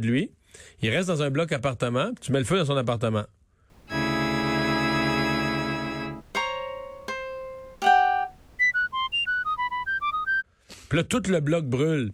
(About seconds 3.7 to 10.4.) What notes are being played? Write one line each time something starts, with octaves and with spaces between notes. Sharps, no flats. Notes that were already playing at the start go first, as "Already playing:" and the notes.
D2 C#3 E4 G#4 E6 G#6
C5 C#5 A#5
C5
G4 F#5 G5
B6
F#6
C6
F7
F#6
D#6
B5
B5
G6
D6
D#6
G6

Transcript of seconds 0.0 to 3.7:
de lui. Il reste dans un bloc appartement, tu mets le feu dans son appartement.